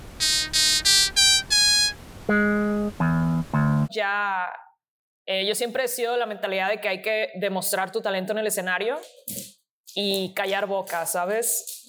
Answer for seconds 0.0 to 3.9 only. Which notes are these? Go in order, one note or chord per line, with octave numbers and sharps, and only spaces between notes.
D#4
D#4
G4
G5
G#5
G#3
E2
D2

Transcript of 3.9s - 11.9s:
Ya, eh, yo siempre he sido la mentalidad de que hay que demostrar tu talento en el escenario y callar boca, ¿sabes?